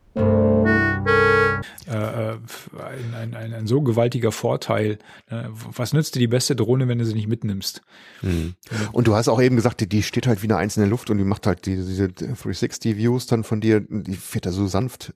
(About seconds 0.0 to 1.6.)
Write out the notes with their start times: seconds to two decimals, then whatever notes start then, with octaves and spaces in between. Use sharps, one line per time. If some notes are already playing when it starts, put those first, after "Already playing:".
0.17 C2 G2 A3 C5
0.65 E4 F#4
1.07 C#4 A4 A#4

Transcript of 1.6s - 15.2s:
äh, ein, ein, ein, ein so gewaltiger Vorteil. Ne? Was nützt dir die beste Drohne, wenn du sie nicht mitnimmst? Mhm. Und du hast auch eben gesagt, die, die steht halt wie eine einzelne Luft und die macht halt diese, diese 360 Views dann von dir, die fährt da so sanft.